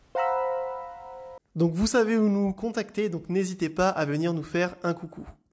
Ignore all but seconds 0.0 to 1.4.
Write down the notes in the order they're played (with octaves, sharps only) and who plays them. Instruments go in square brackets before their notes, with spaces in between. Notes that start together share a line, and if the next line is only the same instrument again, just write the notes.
[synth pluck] C5 F5 F#5 A#5 B5 E6